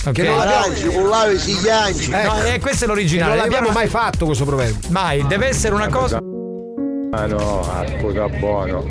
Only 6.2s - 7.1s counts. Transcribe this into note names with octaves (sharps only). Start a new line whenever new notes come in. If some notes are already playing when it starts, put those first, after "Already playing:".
Already playing: F#3
A#3
C#4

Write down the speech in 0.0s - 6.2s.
Ok. Che non Aranci, cullavi, siglianci. No, eh, questo è l'originale. Non l'abbiamo Abbiamo- mai fatto questo proverbio. Mai, deve essere una cosa.